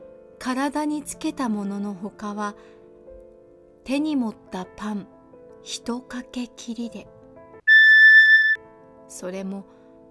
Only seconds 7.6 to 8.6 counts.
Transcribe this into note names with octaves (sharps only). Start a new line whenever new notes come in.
A6